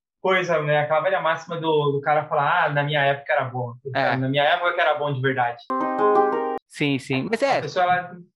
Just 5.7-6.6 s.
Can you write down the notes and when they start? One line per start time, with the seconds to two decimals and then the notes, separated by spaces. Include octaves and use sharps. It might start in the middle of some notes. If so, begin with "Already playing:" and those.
Already playing: C4 G4
5.80 D#4
5.98 G#3
6.15 G4
6.32 A#4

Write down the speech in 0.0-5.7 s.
coisa, né? Aquela velha máxima do, do cara falar, ah, na minha época era bom. É. Na minha época era bom de verdade.